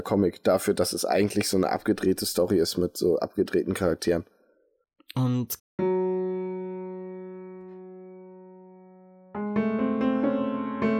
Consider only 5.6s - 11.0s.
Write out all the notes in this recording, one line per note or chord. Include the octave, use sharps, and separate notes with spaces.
F#3
G#3
A3
C4
C4
C#4
A3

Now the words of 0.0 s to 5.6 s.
Comic dafür, dass es eigentlich so eine abgedrehte Story ist mit so abgedrehten Charakteren. Und